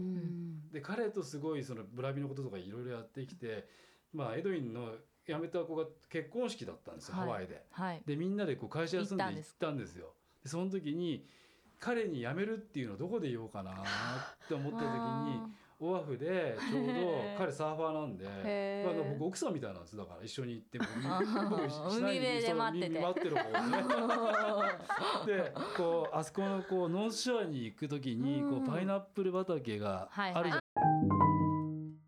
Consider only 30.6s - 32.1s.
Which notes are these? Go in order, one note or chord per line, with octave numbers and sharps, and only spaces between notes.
G#5
D#3 G5
G2
C6
D#3 B5
D#3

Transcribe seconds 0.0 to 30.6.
ん。で彼とすごいそのブラビのこととかいろいろやってきて、まあ、エドインの辞めた子が結婚式だったんですよ、はい。ハワイで。はい。でみんなでこう会社休んで行ったんです。行ったんですよ。でその時に彼に辞めるっていうのをどこで言おうかなって思ってる時に オアフでちょうど彼サーファーなんで、僕奥さんみたいなんですだから一緒に行って僕 あー。僕ししない海辺で待っててそう待ってる方ね。でこうあそこのこうノースショアに行く時にこうパイナップル畑があるじゃないですか。